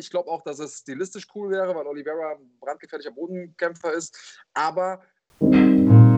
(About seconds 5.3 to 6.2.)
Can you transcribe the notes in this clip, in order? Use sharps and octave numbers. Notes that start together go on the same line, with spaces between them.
D#3 G3 C4
A#2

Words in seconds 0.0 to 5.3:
Ich glaube auch, dass es stilistisch cool wäre, weil Oliveira ein brandgefährlicher Bodenkämpfer ist. Aber,